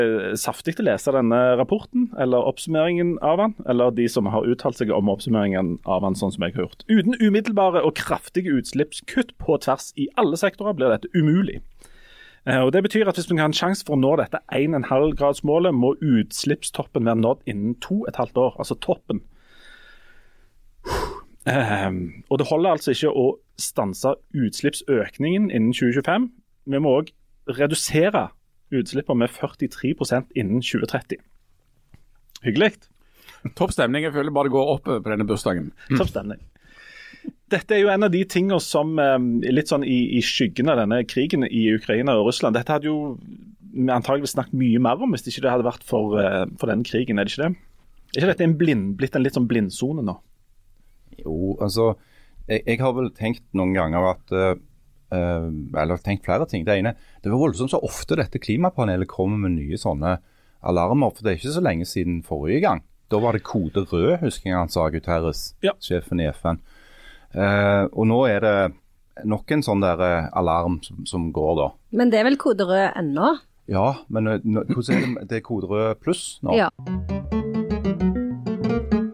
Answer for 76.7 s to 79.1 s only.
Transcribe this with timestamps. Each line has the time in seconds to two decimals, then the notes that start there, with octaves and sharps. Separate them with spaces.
76.79 C3
76.87 F#3
76.94 E2
77.09 C#3 G3
77.24 D2
77.32 A3
77.40 C#3
77.54 E3 A3
77.69 D2 G#3
77.84 E3 G3
78.00 C#2 F#3
78.15 B3
78.31 B2
78.46 F#3 A3
78.61 B2 A3
78.69 A#3
78.76 C#2
78.92 G#3 A3